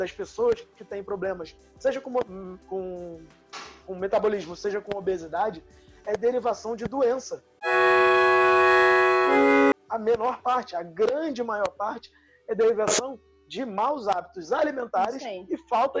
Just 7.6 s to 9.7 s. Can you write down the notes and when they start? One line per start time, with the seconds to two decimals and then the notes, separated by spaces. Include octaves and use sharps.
7.63 F#4 B4 E5 G#5
9.26 C#4 G#4 B4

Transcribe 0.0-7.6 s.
das pessoas que têm problemas, seja com, com, com metabolismo, seja com obesidade, é derivação de doença.